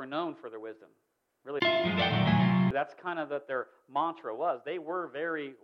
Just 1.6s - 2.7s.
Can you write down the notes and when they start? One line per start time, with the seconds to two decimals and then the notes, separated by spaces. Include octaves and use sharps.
1.62 F4 E5
1.84 F#2 F3 G#3
1.98 A4 A#4 D5 E5 F#5 G5
2.10 A#2 D#3 E3 F#3
2.25 D2 A2 F#3 A3 G#5
2.37 C3 F#3 F4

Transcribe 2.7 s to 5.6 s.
that's kind of what their mantra was. They were very